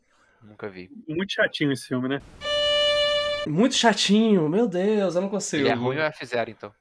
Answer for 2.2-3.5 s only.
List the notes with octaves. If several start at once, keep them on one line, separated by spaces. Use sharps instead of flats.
D5